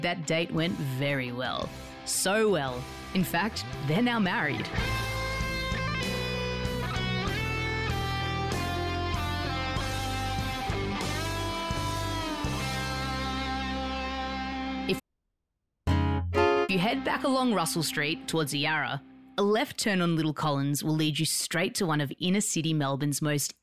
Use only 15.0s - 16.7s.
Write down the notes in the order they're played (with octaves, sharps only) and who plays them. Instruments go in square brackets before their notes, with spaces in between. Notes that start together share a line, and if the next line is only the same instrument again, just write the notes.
[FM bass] F2 [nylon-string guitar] C#3 G#3 D#4
[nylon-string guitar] C#4 A5 [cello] F4 [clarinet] G#4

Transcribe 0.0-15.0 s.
that date went very well. So well. In fact, they're now married. If